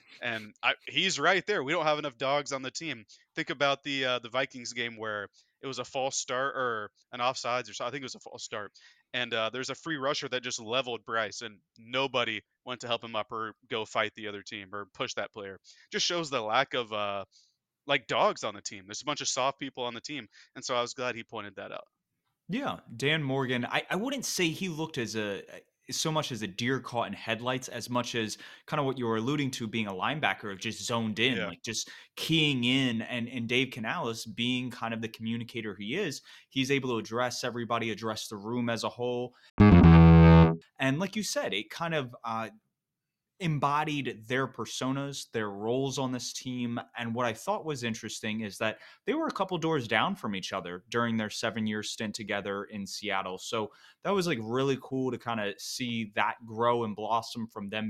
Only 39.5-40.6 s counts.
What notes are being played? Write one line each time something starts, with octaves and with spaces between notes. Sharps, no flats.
G#2
F2
E2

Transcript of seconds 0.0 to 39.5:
and I, he's right there. We don't have enough dogs on the team. Think about the uh, the Vikings game where it was a false start or an offsides or so. I think it was a false start, and uh, there's a free rusher that just leveled Bryce, and nobody went to help him up or go fight the other team or push that player. Just shows the lack of uh, like dogs on the team. There's a bunch of soft people on the team, and so I was glad he pointed that out. Yeah, Dan Morgan. I, I wouldn't say he looked as a so much as a deer caught in headlights as much as kind of what you were alluding to being a linebacker of just zoned in, yeah. like just keying in and and Dave Canales being kind of the communicator he is, he's able to address everybody, address the room as a whole.